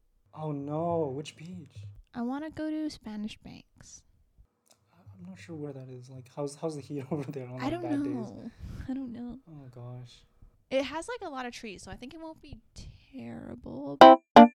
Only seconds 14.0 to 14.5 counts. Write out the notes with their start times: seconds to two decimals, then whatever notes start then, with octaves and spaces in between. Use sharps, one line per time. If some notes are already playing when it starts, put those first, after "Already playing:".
14.01 C4 E4
14.36 A#3 D4